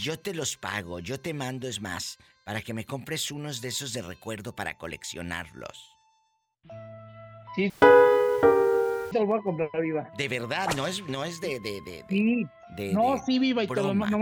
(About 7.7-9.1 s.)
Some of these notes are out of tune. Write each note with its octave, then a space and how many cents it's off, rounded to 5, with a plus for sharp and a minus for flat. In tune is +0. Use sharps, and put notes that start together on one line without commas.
G#4 +0 B4 -10
G4 +0 A#4 +0